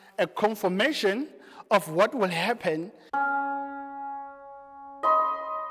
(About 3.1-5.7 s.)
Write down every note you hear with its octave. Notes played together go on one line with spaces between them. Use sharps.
C#4
D#5 B5 C6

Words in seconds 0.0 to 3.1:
a confirmation of what will happen